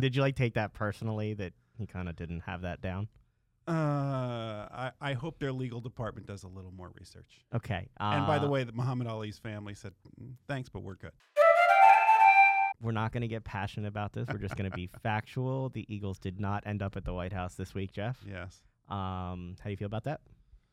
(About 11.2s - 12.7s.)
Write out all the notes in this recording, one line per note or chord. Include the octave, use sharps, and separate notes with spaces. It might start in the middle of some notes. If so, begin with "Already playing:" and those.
D5
E5
F5
G5
A5
G5
A5
A5
G5